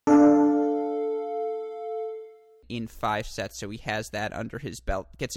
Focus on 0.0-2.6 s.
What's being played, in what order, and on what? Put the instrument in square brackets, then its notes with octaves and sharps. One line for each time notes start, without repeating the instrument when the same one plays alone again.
[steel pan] D4 [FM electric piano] A4 F5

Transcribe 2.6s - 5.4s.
in five sets, so he has that under his belt. Gets